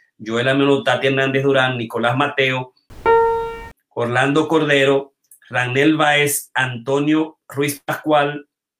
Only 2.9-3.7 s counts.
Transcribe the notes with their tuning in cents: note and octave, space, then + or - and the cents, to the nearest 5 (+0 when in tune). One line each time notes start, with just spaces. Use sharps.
A#4 -30